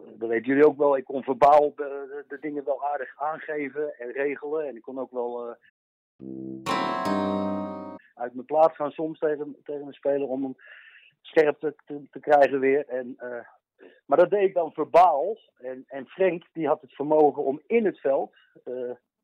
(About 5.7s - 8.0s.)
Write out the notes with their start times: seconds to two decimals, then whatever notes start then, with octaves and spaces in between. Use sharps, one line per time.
6.21 C2
6.66 D#1 F#3 C4 E4
7.05 G2 D#4